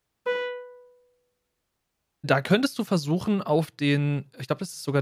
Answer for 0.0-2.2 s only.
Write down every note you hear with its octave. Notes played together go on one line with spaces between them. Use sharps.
B4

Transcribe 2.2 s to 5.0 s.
da könntest du versuchen, auf den, ich glaube, das ist sogar